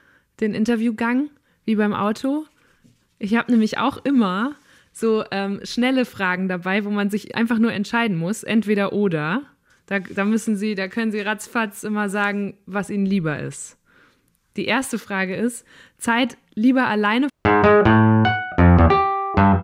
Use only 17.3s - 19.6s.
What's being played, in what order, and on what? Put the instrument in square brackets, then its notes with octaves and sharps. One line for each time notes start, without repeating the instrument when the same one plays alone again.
[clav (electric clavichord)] G#2
G#3
A2
F#5
F2
E2
G4
G2